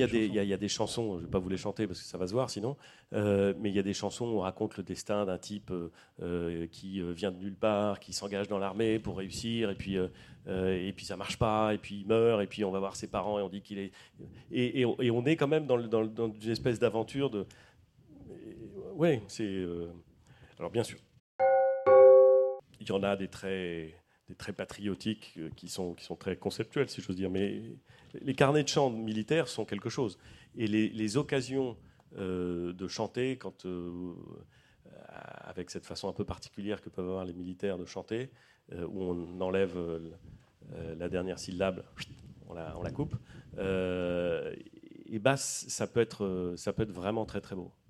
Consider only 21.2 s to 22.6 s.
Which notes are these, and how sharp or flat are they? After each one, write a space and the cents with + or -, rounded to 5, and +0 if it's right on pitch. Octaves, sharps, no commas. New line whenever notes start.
C5 +35 G5 -25
G4 +0 C5 +0 G5 +35